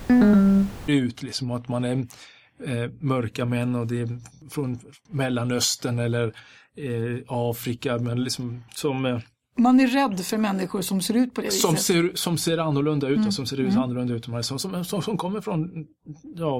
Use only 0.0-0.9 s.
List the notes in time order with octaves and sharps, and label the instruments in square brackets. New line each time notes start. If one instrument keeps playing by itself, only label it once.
[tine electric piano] B3
G#3
G3